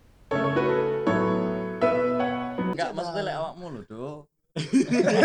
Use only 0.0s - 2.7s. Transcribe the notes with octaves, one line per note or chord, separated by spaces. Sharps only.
C#3 A3 A4 C#5
A4 C#5
F#4 B4
A4
A2 F#3 B3 A4 C#5
B2 B3 B4 E5
C#5 F#5
F#3 B3